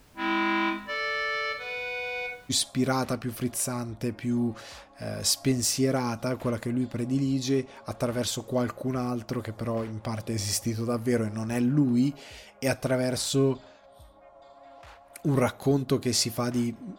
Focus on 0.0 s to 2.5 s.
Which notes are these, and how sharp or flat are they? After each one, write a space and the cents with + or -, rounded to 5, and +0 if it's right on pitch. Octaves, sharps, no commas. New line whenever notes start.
G#3 -10 C4 -25 E4 +0
A4 +0 D5 -5
B4 +0 F#5 -10